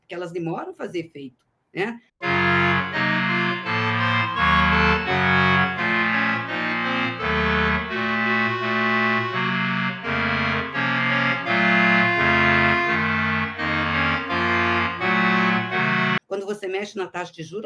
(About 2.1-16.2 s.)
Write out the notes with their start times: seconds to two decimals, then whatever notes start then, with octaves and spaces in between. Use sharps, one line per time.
2.22 F#2 C#3 F#3 F4 F5
2.93 C3 F#3 A#3 D#4 D#5
3.28 F4 F5
3.64 A2 F3 A#3 A4 A5
3.99 C5 C6
4.35 D#2 D#3 F#3 A#3 C#5 C#6
4.71 A4 A5
5.06 F#2 C#3 F#3 F#4 F#5
5.77 A#2 F3 A3 F4 F5
6.12 C#4 C#5
6.47 A#2 F3 A#3 D#4 D#5
6.84 C4 C5
7.18 D#2 D#3 F#3 A3 A4
7.89 A#2 A3 F#4
8.25 F#4
8.61 A#2 A3
9.32 C3 F#3 A#3
10.02 F2 C#3 A3 A#3 A#4
10.73 C3 F3 A#3 C#4 C#5
11.09 C#4 C#5
11.45 A#2 F#3 A3 F4 F5
12.16 F2 C#3 A3
12.87 F#2 D#3 A3
13.57 F2 D#3 A#3 D#4 D#5
13.93 C#4 C#5
14.28 F#2 F3 A#3 F4 F5
14.99 A#2 F#3 A3 F#4 F#5
15.71 C3 D#3 F#3 A3 F#4 F#5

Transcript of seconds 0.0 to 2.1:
porque elas demoram a fazer efeito, né?